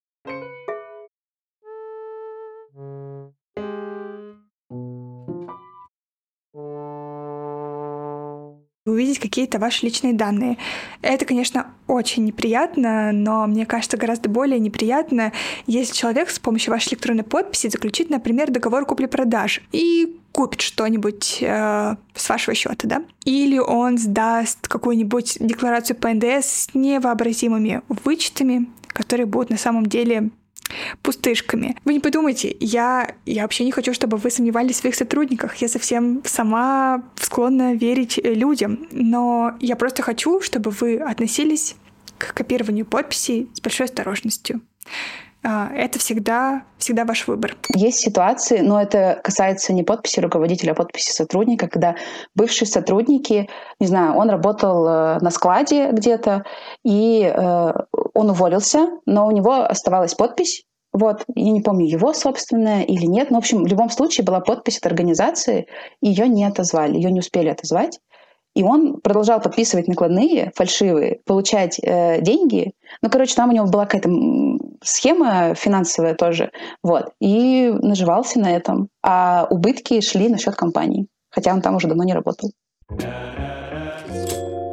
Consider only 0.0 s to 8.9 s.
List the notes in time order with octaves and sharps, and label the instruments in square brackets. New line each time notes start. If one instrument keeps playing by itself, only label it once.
[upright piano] C#3 C5 C#7
B4
[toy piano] G#4 E5
[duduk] A4
C#3
[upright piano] G#3 [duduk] G4
[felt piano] B2
F3
B5 D6
[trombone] D3 [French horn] A4